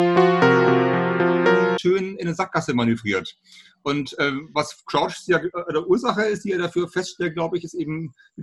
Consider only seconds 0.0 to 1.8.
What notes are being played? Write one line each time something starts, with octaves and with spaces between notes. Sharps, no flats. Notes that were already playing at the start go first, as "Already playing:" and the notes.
Already playing: F3 F4
F3 F#4
C3 A#4
C3
F3
F3
F#3 A#4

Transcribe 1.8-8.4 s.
schön in eine Sackgasse manövriert. Und äh, was Crouch ja äh, Ursache ist, die er dafür feststellt, glaube ich, ist eben, wie